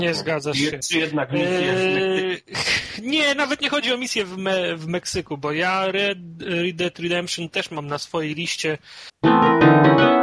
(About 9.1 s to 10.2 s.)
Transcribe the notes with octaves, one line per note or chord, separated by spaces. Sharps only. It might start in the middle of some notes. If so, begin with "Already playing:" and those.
E3 A3 B3 C4
A#4 B4
D3 E3 C4 D#4
G3 C#4 E4 D#5
B3 B4 E5 F#5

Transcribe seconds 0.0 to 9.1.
Nie zgadzasz się. Czy jednak misje Eee, nie, nawet nie chodzi o misję w, me, w Meksyku, bo ja Red, Red Dead Redemption też mam na swojej liście